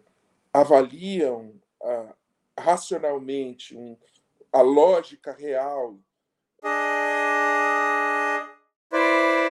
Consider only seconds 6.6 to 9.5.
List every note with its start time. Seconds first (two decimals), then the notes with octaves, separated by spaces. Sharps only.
6.64 D4 G#4 D#5
8.93 E4 B4 C5 D5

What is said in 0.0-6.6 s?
avaliam racionalmente um, a lógica real,